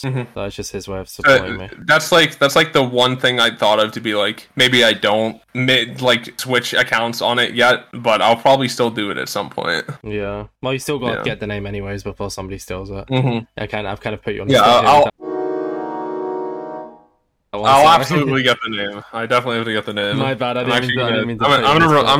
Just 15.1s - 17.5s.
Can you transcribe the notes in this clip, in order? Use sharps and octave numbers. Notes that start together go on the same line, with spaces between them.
D3 E3 A#3 D#4 F#4